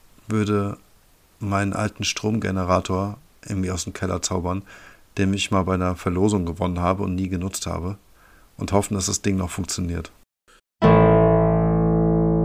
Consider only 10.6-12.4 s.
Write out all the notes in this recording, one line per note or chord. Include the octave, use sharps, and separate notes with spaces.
A1 A3 E4